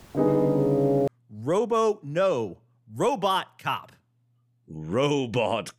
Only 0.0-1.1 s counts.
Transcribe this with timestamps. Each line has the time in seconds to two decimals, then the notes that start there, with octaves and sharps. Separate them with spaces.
0.15 D3 G3 B3 D#4 G#4
0.46 C#3